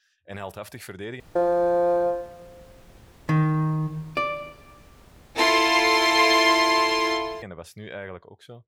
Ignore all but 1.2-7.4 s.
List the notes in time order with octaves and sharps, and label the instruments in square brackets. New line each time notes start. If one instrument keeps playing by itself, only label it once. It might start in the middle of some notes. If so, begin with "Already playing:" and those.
[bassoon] F3
[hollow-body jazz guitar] D#3
D5
[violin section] E4 F4 A4 C6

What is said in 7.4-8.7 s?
En dat was nu eigenlijk ook zo.